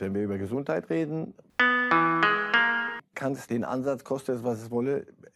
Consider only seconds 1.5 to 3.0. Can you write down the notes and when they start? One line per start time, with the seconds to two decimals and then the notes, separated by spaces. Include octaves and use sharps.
1.60 B3
1.91 E3
2.23 G#3
2.54 A#3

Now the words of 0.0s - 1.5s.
Wenn wir über Gesundheit reden,